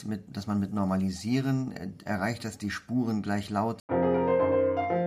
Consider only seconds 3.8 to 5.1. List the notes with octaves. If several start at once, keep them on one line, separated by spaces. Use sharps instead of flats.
F2 C3 F3 A#4
G#4
A#4
C5
F#2 D#3 C5
C5
F5
F3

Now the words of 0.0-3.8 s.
mit, dass man mit Normalisieren äh, erreicht, dass die Spuren gleich laut